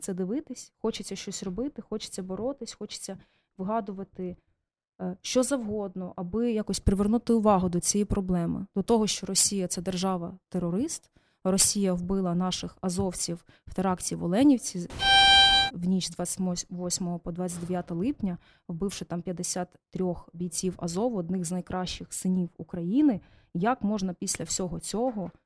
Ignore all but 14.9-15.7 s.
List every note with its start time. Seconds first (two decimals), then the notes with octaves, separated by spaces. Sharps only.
15.03 G5